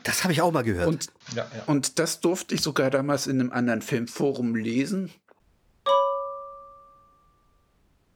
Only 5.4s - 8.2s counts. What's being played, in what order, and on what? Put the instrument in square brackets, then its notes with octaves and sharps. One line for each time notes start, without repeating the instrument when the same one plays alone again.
[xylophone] C#5 B5 [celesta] D6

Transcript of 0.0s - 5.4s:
Das habe ich auch mal gehört. Und, ja, ja. und das durfte ich sogar damals in einem anderen Filmforum lesen.